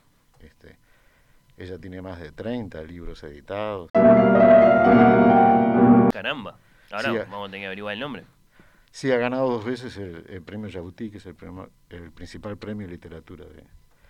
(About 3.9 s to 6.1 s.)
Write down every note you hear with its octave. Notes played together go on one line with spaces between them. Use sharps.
B2 G3 A#3 E5
F5
D#5
E5
F5
B2 G3 A#3 F#5
F5
F#5
G5
B2 G3 A#3